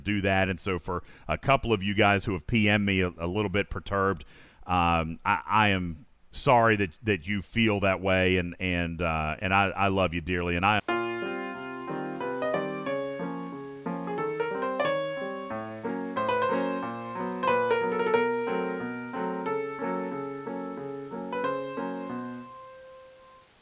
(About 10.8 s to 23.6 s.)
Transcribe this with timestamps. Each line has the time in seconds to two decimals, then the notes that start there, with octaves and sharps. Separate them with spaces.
10.88 A#2 F4
11.22 G3 C4
11.54 C3
11.87 D#3 G3 C4
12.20 C3 B4
12.42 D#5
12.54 D#3 G3 C4 D5
12.86 C#3 C#5
13.19 F3 A#3 C#4
13.52 C#3
13.86 F3 A#3 C#4
14.07 G#4
14.18 D#3 A4
14.40 A#4
14.51 G3 C4
14.62 C5
14.80 D5
14.84 D#3 C#5
15.17 G3 C4
15.50 A2
15.83 F#3 A#3 C#4
16.16 A2 C5
16.29 B4
16.42 C5
16.49 F#3 A#3 C#4
16.82 A#2
17.15 F#3 B3
17.43 C5
17.47 A#2 B4
17.71 A#4
17.81 F#3 B3
17.92 A4
17.99 A#4
18.06 A4
18.13 B2 A#4
18.47 F#3 A3 C4
18.80 B2
19.13 F#3 A3 C4
19.46 C#3 A4
19.79 F#3 A#3 C#4
20.12 C#3
20.45 F#3 A#3 C#4
20.77 C#3
21.11 F#3 A#3 C#4
21.32 B4
21.43 C#3 C5
21.77 F#3 A#3 C#4
22.09 B2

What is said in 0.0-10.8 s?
do that. And so, for a couple of you guys who have PM'd me a, a little bit perturbed, um, I, I am sorry that, that you feel that way. And and uh, and I, I love you dearly, and I